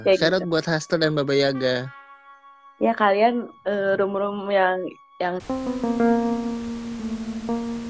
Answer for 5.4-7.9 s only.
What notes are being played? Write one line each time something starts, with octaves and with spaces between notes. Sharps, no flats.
C4
B3
A#3
A#3
A3
A#3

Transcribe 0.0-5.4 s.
Kayak Shout out buat Hasta dan Baba Yaga. ya kalian eh, rum-rum yang yang